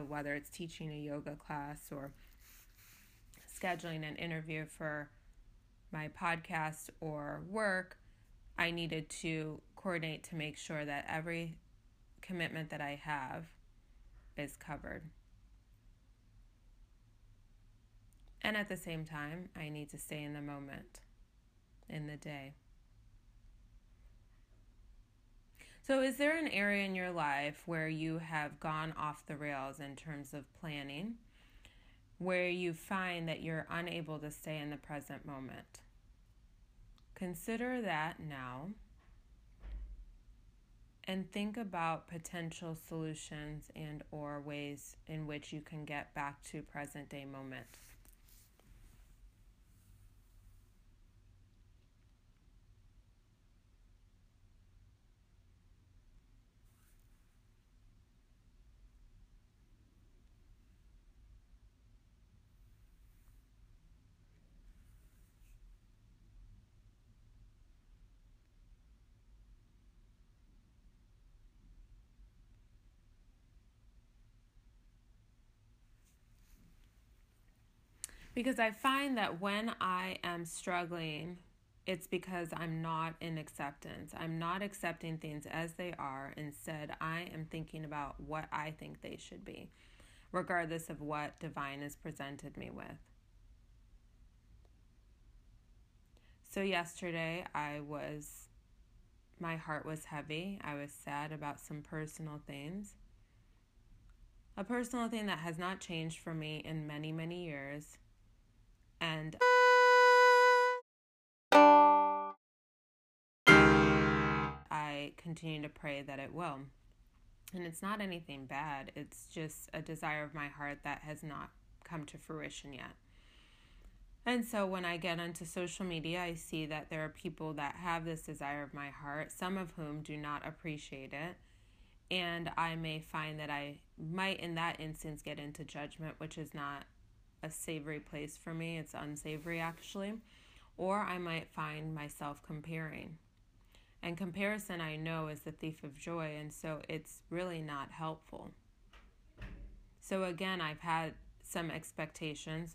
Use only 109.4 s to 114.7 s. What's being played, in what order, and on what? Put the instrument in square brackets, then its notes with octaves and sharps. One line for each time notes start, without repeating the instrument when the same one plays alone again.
[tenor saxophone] B4
[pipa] G3 D4
[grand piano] C#2 D#3 G4 F6 C7 G7